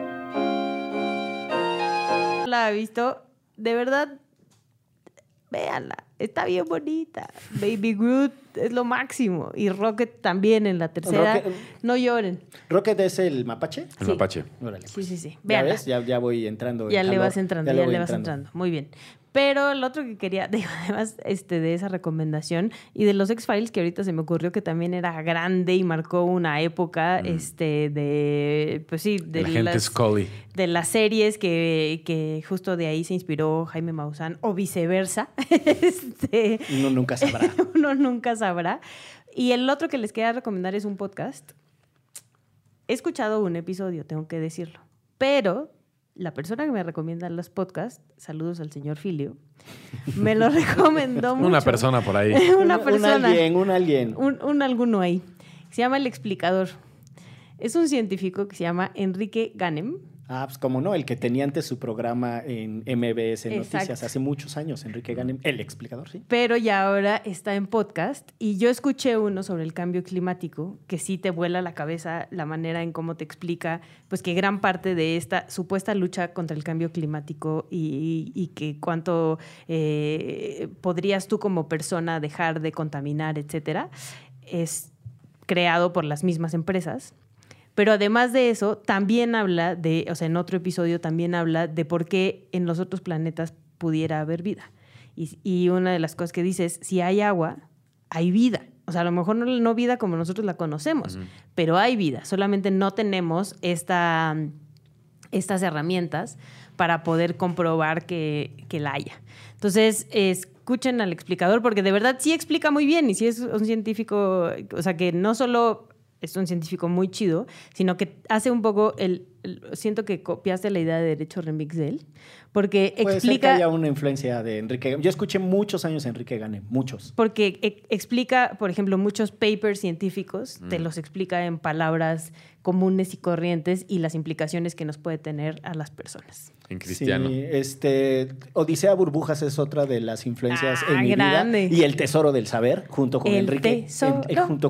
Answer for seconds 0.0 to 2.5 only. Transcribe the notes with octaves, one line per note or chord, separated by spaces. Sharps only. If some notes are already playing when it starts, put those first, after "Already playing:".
Already playing: C4 F4 C5 D#5
G#3 C#4 F4 G5
G#3 C#4 F4 G5
F3 A#3 F4 C5 D#5 A#5
G#5
F3 A#3 F4 C5 D#5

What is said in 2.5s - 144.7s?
la ha visto. De verdad, véanla. Está bien bonita. Baby Groot es lo máximo. Y Rocket también en la tercera. Rocket- No lloren. ¿Rocket es el mapache? El Sí. mapache. Órale, Sí, pues. sí, sí. ¿Ya ves? Ya, ya voy entrando. en Ya le calor. vas entrando, ya, le vas entrando. Muy bien. Pero el otro que quería, digo, además este, de esa recomendación y de los X-Files, que ahorita se me ocurrió que también era grande y marcó una época este, de, pues sí, de La gente las, Scully. de las series que, que justo de ahí se inspiró Jaime Maussan o viceversa. este, Uno nunca sabrá. uno nunca sabrá. Y el otro que les quería recomendar es un podcast. He escuchado un episodio, tengo que decirlo. Pero la persona que me recomienda los podcasts, saludos al señor Filio, me lo recomendó mucho. Una persona por ahí. Una Un- persona. Un alguien, un alguien. Un, un alguno ahí. Se llama El Explicador. Es un científico que se llama Enrique Ganem. Ah, pues como no, el que tenía antes su programa en MBS Noticias Exacto. hace muchos años, Enrique Ganem, el explicador, sí. pero ya ahora está en podcast y yo escuché uno sobre el cambio climático que sí te vuela la cabeza la manera en cómo te explica pues que gran parte de esta supuesta lucha contra el cambio climático y, y que cuánto eh, podrías tú como persona dejar de contaminar, etcétera, es creado por las mismas empresas. Pero además de eso, también habla de, o sea, en otro episodio también habla de por qué en los otros planetas pudiera haber vida. Y, y una de las cosas que dice es, si hay agua, hay vida. O sea, a lo mejor no, no vida como nosotros la conocemos, pero hay vida. Solamente no tenemos esta, estas herramientas para poder comprobar que, que la haya. Entonces, escuchen al explicador porque de verdad sí explica muy bien y sí es un científico, o sea, que no solo es un científico muy chido, sino que hace un poco el... siento que copiaste la idea de derecho remix de él, porque Puede ser que explica... haya una influencia de Enrique Ganem. Yo escuché muchos años a Enrique Ganem, muchos. Porque e- explica, por ejemplo, muchos papers científicos, te los explica en palabras comunes y corrientes y las implicaciones que nos puede tener a las personas. En cristiano. Sí, este, Odisea Burbujas es otra de las influencias Ah, en mi grande. vida. Y El Tesoro del Saber, junto con El Enrique, Tesoro en- eh, junto